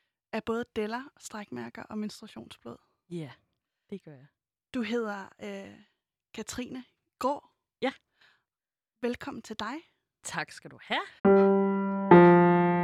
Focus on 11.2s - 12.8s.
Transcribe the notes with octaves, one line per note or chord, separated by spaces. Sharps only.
G3
F3